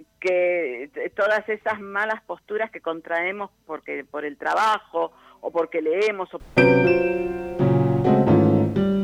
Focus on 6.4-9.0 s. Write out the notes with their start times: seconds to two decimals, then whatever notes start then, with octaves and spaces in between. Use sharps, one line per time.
6.57 C3 F#3 C#4 B4 G6 D7
6.83 F#3 F4 C5 E7
7.59 A#2 C#3 F#3
8.04 C#3 G#3 A3 C4 F#4
8.27 G#2 D#3 E3 A3 C#4 F4
8.76 G3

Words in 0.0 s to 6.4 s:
Que todas esas malas posturas que contraemos porque por el trabajo o porque leemos o